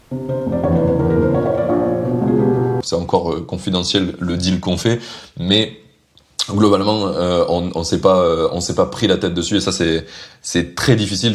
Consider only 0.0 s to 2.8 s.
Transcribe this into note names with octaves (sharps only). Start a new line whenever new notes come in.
C3
C3 C5
F1
D5
E2 C#5
B4
F#1
B4
E2 A#4
A#4
F#1
C5
A#2 C#5
C#5
F3
D5
A#1 C#5
A#2
B2
C#2
G#4
B2 G4
B2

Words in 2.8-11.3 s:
C'est encore euh, confidentiel le deal qu'on fait, mais globalement, euh, on, on s'est pas, euh, on s'est pas pris la tête dessus et ça c'est, c'est très difficile.